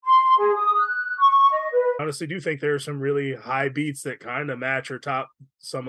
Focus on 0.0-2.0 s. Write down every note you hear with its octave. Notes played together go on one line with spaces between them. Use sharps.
C6
G#4
D#6
F#6
C#6
D#5
B4